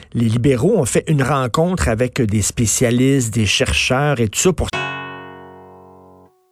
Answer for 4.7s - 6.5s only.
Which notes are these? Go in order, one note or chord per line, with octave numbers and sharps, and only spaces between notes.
F#2 C#3 F#4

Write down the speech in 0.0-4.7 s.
les libéraux ont fait une rencontre avec des spécialistes, des chercheurs et tout ça pour